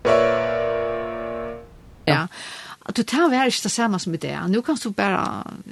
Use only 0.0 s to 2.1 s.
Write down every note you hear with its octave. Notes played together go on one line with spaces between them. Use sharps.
A#2 A#4 B4 C#5 D5 E5